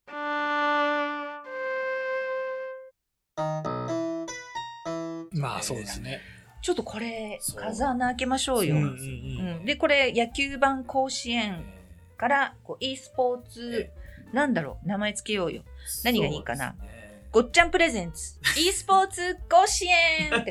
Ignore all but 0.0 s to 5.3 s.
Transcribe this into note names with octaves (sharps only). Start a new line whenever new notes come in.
D4
C5
D#3
B1
E3
B4
A#5
E3